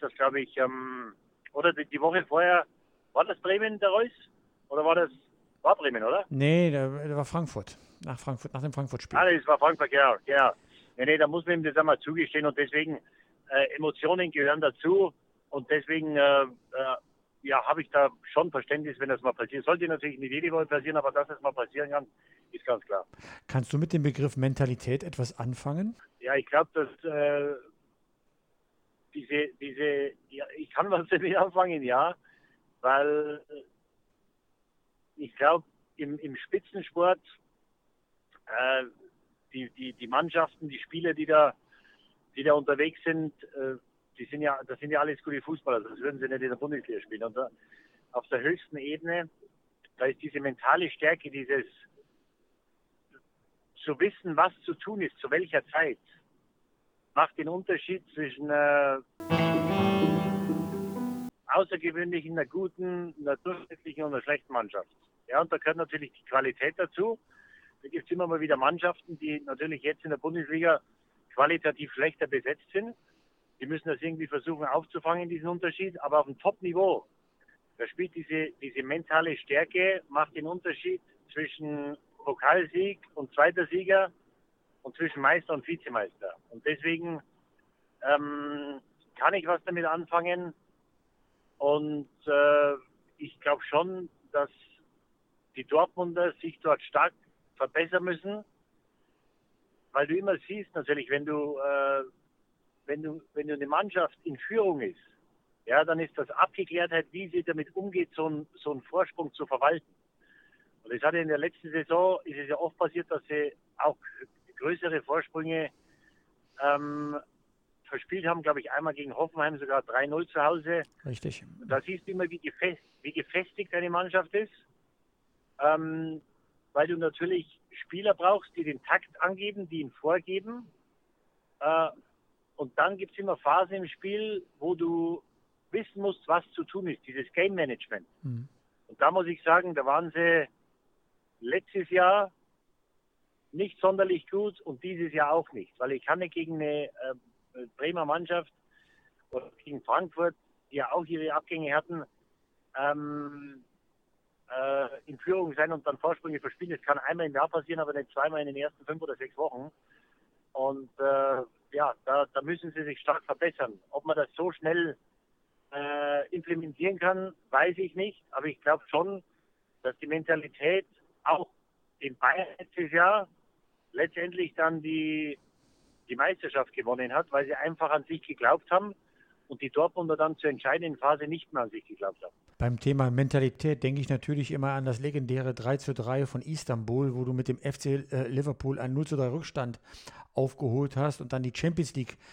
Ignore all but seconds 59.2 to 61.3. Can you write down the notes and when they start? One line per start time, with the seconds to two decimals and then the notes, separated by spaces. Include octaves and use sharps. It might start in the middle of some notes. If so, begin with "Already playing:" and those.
Already playing: E4
59.30 A2 E3
59.54 E3
59.67 G3
59.77 A2
60.02 E3
60.24 G3
60.49 E3
60.72 G3
60.96 B3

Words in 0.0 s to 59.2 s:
das, glaube ich, ähm, oder die, die, Woche vorher, war das Bremen der Reus? Oder war das, war Bremen, oder? Nee, der, der war Frankfurt. Nach Frankfurt, nach dem Frankfurt-Spiel. Ah, das war Frankfurt, ja, ja. Nee, nee, da muss man ihm das einmal zugestehen und deswegen äh, Emotionen gehören dazu und deswegen äh, äh, ja, habe ich da schon Verständnis, wenn das mal passiert. Sollte natürlich nicht jede Woche passieren, aber dass es mal passieren kann, ist ganz klar. Kannst du mit dem Begriff Mentalität etwas anfangen? Ja, ich glaube, dass äh, diese, diese, ja, ich kann was damit anfangen, ja, weil ich glaube, im, im Spitzensport äh, die, die, die Mannschaften, die Spieler, die da, die da unterwegs sind, äh, die sind ja, das sind ja alles gute Fußballer, das würden sie nicht in der Bundesliga spielen. Und da, auf der höchsten Ebene, da ist diese mentale Stärke, dieses zu wissen, was zu tun ist, zu welcher Zeit, macht den Unterschied zwischen einer